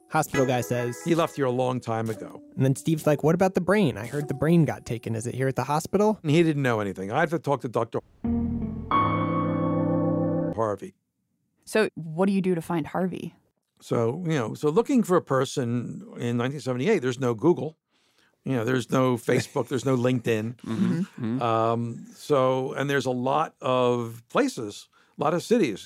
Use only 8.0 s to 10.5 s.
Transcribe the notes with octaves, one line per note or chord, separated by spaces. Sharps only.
E1 G3 A#3
A3
G#2 E3 B3 C4 D4 D#4 C#6